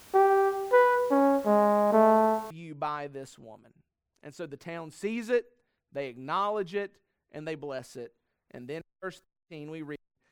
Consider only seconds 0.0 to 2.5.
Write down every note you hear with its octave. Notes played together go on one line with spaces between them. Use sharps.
G4
B4
C#4
G#3
A3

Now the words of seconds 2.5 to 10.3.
you by this woman. And so the town sees it, they acknowledge it, and they bless it. And then verse 13 we read,